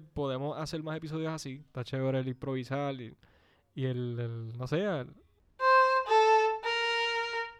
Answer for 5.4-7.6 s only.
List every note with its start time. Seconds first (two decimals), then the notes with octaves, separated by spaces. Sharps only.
5.61 C5
6.07 A4
6.64 A#4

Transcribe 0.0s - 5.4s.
podemos hacer más episodios así. Está chévere el improvisar y, y el, el- no sé, el-